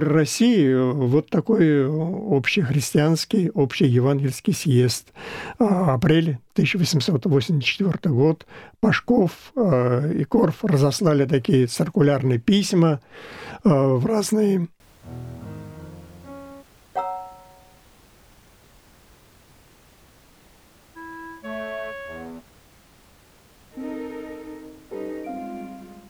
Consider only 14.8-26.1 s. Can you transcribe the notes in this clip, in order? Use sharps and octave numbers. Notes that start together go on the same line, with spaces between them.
E2 B2
G#2 D#3
F2
C#4
C#5 F#5 A#5 E6
E4
A3 C#5
E2
C4 D#4 A4 A#4
G3 C#4 D#4 G4 A4 B4
G3 G#3 C4 F4 F5 D7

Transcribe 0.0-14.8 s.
России вот такой общехристианский, общеевангельский съезд. А, апрель 1884 год. Пашков а, и Корф разослали такие циркулярные письма в разные